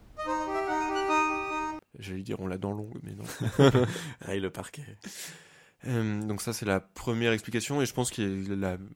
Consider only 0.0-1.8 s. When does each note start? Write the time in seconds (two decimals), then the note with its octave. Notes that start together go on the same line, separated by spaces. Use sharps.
0.18 D#5
0.26 D#4 C5
0.40 D#5
0.47 G4
0.54 E5
0.67 D#4 F#5
0.81 D#6
0.88 G4
0.95 F#6
1.08 D#4 D#6
1.29 G4
1.50 D#4